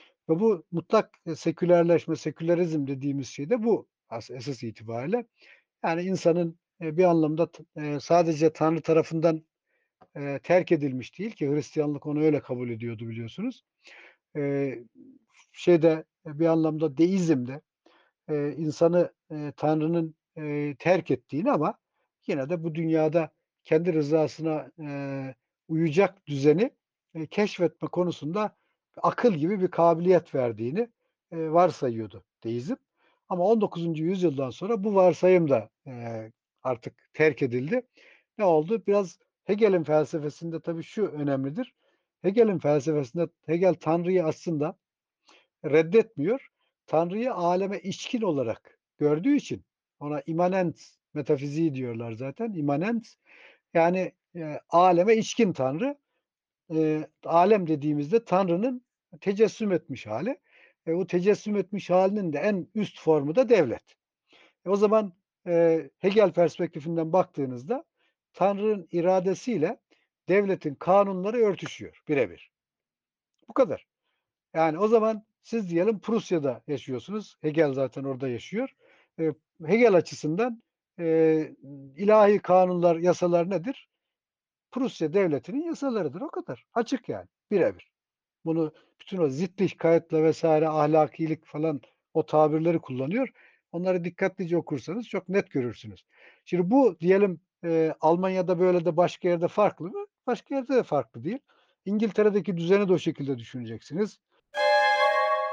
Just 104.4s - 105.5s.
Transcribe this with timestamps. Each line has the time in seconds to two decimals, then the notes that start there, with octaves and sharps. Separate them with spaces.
104.55 C5 D5 G#5
105.00 D#5 C#6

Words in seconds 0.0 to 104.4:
ve bu mutlak e, sekülerleşme, sekülerizm dediğimiz şey de bu esas itibariyle. Yani insanın e, bir anlamda e, sadece Tanrı tarafından terk edilmiş değil ki Hristiyanlık onu öyle kabul ediyordu biliyorsunuz. E, şeyde bir anlamda deizmde e, insanı e, Tanrı'nın e, terk ettiğini ama yine de bu dünyada kendi rızasına e, uyacak düzeni e, keşfetme konusunda akıl gibi bir kabiliyet verdiğini e, varsayıyordu deizm. Ama 19. yüzyıldan sonra bu varsayım da e, artık terk edildi. Ne oldu? Biraz Hegel'in felsefesinde tabii şu önemlidir. Hegel'in felsefesinde Hegel Tanrı'yı aslında reddetmiyor. Tanrı'yı aleme içkin olarak gördüğü için ona imanent metafiziği diyorlar zaten. İmanent yani e, aleme içkin Tanrı. E, alem dediğimizde Tanrı'nın tecessüm etmiş hali. E, bu tecessüm etmiş halinin de en üst formu da devlet. E, o zaman e, Hegel perspektifinden baktığınızda Tanrı'nın iradesiyle devletin kanunları örtüşüyor birebir. Bu kadar. Yani o zaman siz diyelim Prusya'da yaşıyorsunuz. Hegel zaten orada yaşıyor. E, Hegel açısından e, ilahi kanunlar, yasalar nedir? Prusya devletinin yasalarıdır. O kadar. Açık yani. Birebir. Bunu bütün o zitlich kayıtla vesaire ahlakilik falan o tabirleri kullanıyor. Onları dikkatlice okursanız çok net görürsünüz. Şimdi bu diyelim e, Almanya'da böyle de başka yerde farklı mı? Başka yerde de farklı değil. İngiltere'deki düzeni de o şekilde düşüneceksiniz.